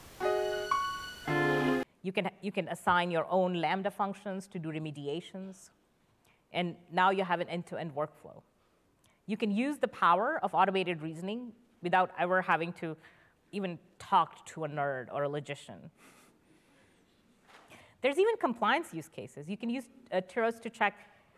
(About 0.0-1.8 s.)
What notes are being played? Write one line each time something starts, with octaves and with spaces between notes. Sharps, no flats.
F#4 G#4 D#5 F#6
C#6
D3 C4 F4 G#4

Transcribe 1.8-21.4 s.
You can, you can assign your own Lambda functions to do remediations. And now you have an end-to-end -end workflow. You can use the power of automated reasoning without ever having to even talk to a nerd or a logician. There's even compliance use cases. You can use uh, Tiros to check